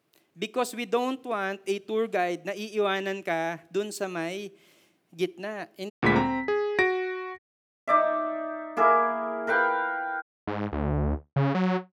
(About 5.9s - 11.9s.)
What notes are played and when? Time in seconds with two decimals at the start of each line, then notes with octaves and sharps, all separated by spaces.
6.02 D2 A#2 G#3 B5 B6
6.16 C4 A#5
6.48 G#4
6.79 F#4 A#6 D7
7.87 D#4 D5 E5
8.77 A#3 E4 G#4 A#4
9.47 A#4 B4 F5 G5
10.47 G#2
10.72 D2
11.36 C#3
11.55 F#3